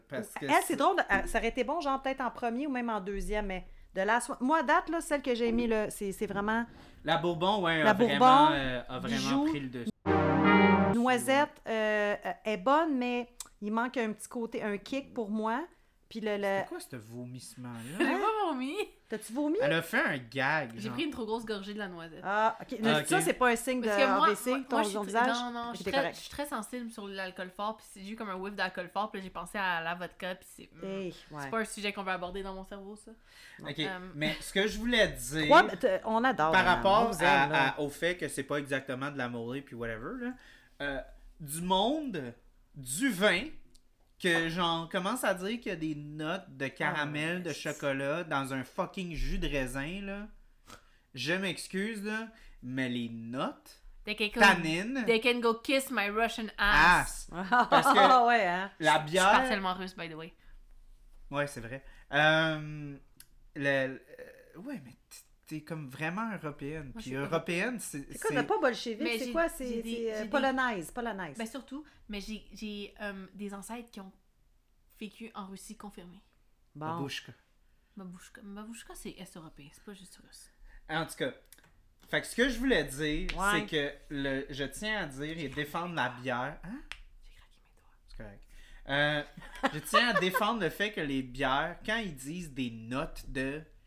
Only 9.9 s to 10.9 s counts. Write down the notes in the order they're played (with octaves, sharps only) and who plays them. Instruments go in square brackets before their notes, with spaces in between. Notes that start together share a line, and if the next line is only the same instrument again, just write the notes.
[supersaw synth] F#2 D#3 G3
[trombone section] G#4 A#4